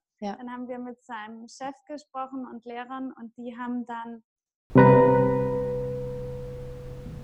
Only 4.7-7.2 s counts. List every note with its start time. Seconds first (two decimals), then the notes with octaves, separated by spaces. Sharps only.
4.75 C3 G3 B4 A#5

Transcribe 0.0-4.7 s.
Ja, dann haben wir mit seinem Chef gesprochen und Lehrern und die haben dann